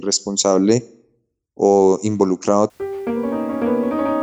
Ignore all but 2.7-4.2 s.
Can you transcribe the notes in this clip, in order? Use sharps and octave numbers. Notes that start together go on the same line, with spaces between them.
G4
A#3
B3
C#4
D#4
C#4
A#3
B3
C#4
D#4
C#4
D#4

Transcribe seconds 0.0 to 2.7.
responsable o involucrado